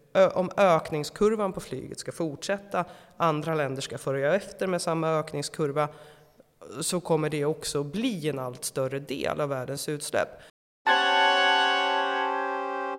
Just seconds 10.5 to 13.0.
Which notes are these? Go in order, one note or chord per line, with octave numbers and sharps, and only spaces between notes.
C#4 G4 C5 C#5 F#5 A5 G#6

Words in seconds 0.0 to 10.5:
om ökningskurvan på flyget ska fortsätta, andra länder ska följa efter med samma ökningskurva, så kommer det också bli en allt större del av världens utsläpp.